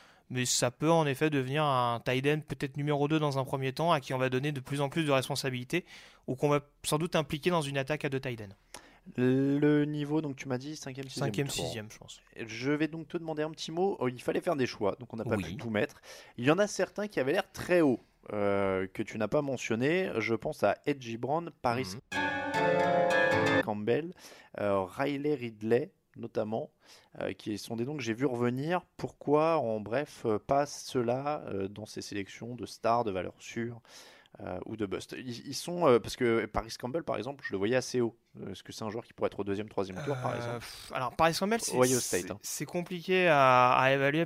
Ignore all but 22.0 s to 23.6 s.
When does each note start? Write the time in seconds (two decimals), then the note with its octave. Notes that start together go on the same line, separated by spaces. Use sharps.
22.12 D4 F#4 C#5 G5 G#5
22.54 F3 F#3 A3
22.79 G#3 E4
23.10 E4 G4 B4 D5 G5 G#5
23.31 F#2 A2 B4 C#5
23.46 C5 D5 D#5 A5 A#5 C6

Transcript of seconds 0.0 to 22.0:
mais ça peut en effet devenir un tight end peut-être numéro 2 dans un premier temps, à qui on va donner de plus en plus de responsabilités, ou qu'on va sans doute impliquer dans une attaque à deux tight ends. Le niveau, donc tu m'as dit 5ème, 6ème. 5ème, tour. 6ème, je pense. Je vais donc te demander un petit mot. Oh, il fallait faire des choix, donc on n'a pas Oui. pu tout mettre. Il y en a certains qui avaient l'air très hauts. euh, que tu n'as pas mentionné, je pense à Edgy Brown, Paris Mhm.